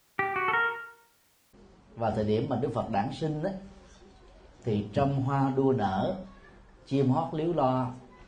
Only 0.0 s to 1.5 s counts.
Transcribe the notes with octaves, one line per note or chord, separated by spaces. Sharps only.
G4
F#4
A4
A#4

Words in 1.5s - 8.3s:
và thời điểm mà Đức Phật đản sinh đấy thì trăm hoa đua nở, chim hót líu lo,